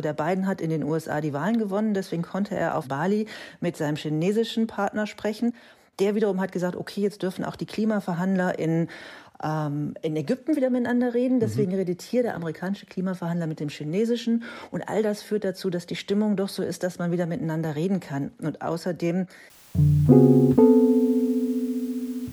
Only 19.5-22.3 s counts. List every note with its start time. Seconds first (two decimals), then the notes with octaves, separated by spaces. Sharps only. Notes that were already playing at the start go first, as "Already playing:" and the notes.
19.75 F2 D3
20.08 C#3 B3 C4 F4 F#4 G#4
20.58 B3 C4 A4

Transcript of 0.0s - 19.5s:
der Biden hat in den USA die Wahlen gewonnen, deswegen konnte er auf Bali mit seinem chinesischen Partner sprechen. Der wiederum hat gesagt, okay, jetzt dürfen auch die Klimaverhandler in ähm, in Ägypten wieder miteinander reden. Deswegen mhm. redet hier der amerikanische Klimaverhandler mit dem chinesischen. Und all das führt dazu, dass die Stimmung doch so ist, dass man wieder miteinander reden kann. Und außerdem